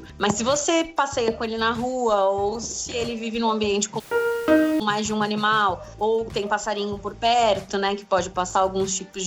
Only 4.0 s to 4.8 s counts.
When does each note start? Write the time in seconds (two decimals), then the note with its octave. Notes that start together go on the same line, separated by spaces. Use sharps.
4.11 A#4
4.48 D#4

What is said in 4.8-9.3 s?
mais de um animal, ou tem passarinho por perto, né, que pode passar alguns tipos